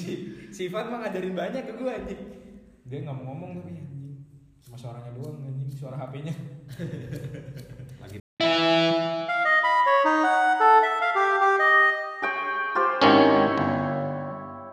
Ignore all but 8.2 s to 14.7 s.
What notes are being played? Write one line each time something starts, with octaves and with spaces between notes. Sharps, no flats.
E3 E4
F5
D#5
B5
C#5
D#4
F#5
A4
E5
F5
G4
G4
D#5
G#4 G5 C#6
F4 G4 C5
G#1 D#3 C#4 E4 C#5
G1